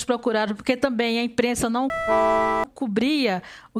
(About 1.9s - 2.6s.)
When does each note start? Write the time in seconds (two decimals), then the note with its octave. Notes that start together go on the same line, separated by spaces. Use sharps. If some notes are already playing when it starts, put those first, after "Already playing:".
Already playing: E5
2.07 A3 E4 G4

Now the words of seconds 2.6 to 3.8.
cobria o